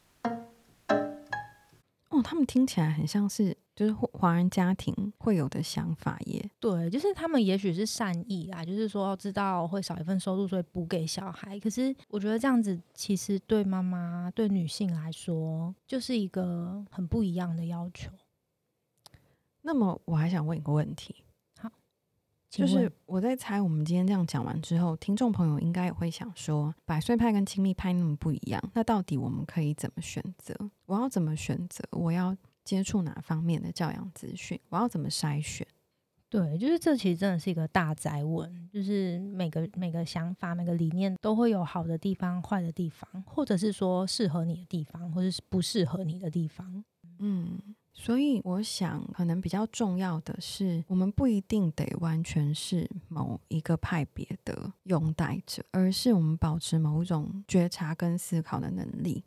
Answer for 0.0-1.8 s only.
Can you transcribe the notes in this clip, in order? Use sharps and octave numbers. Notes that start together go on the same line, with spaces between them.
A#3
G#3 D4 E5 F#5 G5
G#5